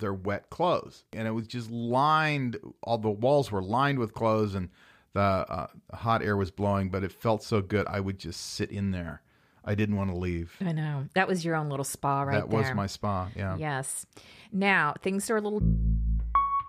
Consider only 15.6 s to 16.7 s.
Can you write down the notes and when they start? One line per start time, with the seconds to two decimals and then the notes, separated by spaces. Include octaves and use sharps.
15.61 A1
16.35 C#6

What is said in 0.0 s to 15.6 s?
their wet clothes. And it was just lined all the walls were lined with clothes and the uh, hot air was blowing but it felt so good i would just sit in there I didn't want to leave. I know. That was your own little spa right that there. was my spa, yeah. Yes. Now, things are a little